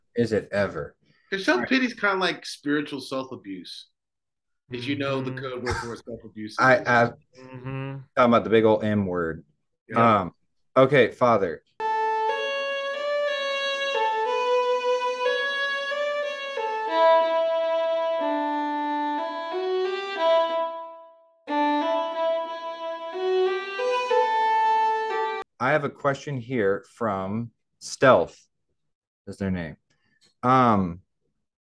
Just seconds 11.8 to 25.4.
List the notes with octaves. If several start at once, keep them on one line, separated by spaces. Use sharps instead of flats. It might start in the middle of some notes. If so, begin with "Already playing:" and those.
Already playing: A4
C#5
D5
C#5
A4
B4
C#5
D5
C#5
A4
E4
E4
D4
E4
F#4
G4
E4
D4
E4
E4
E4
F#4
G4
B4
A4
G4